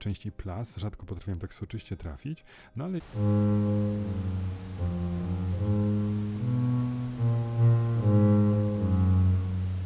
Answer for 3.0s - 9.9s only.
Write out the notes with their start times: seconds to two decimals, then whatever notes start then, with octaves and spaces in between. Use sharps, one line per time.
3.15 G#2
3.97 F#2
4.77 F2
5.17 F#2
5.56 G#2
6.37 B2
7.17 A#2
7.57 A#2
7.98 G#2
8.77 F#2